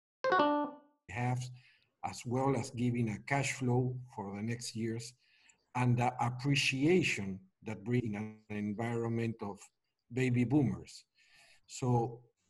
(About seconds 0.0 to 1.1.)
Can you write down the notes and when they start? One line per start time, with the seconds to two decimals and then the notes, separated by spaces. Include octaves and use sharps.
0.24 C5
0.32 F#4
0.39 D4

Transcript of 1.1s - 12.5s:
has, as well as giving a cash flow for the next years, and the appreciation that bring an environment of baby boomers. So